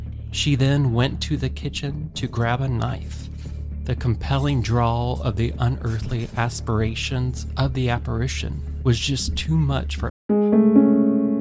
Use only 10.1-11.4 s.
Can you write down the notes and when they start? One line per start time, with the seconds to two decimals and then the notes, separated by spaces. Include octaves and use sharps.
10.29 G#3
10.52 A3
10.75 C#4